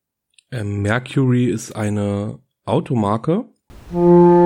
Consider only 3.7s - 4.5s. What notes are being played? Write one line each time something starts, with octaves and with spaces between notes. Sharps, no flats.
F3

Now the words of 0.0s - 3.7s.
Ähm, Mercury ist eine Automarke